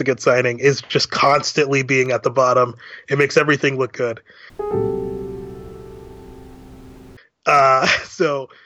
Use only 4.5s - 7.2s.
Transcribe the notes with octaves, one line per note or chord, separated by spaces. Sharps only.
G#4
C2 A#2 F#3 G4 A4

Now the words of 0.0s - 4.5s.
a good signing, is just constantly being at the bottom. It makes everything look good.